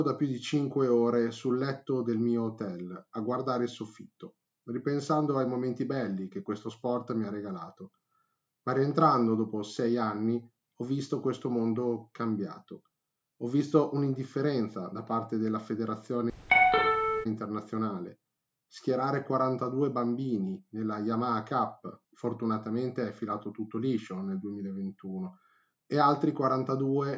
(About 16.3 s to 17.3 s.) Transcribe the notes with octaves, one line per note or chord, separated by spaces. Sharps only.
F#5
A4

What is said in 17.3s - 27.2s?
internazionale, schierare 42 bambini nella Yamaha Cup, fortunatamente è filato tutto liscio nel 2021, e altri 42